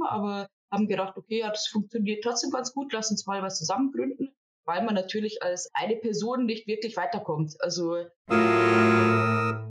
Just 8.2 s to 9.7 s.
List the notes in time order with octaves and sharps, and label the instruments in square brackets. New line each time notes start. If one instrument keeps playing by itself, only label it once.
[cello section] A2 [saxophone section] F#3 F4 [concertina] A#4 D#6 E6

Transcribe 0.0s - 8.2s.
aber haben gedacht, okay, ja, das funktioniert trotzdem ganz gut, lass uns mal was zusammen gründen, weil man natürlich als eine Person nicht wirklich weiterkommt. Also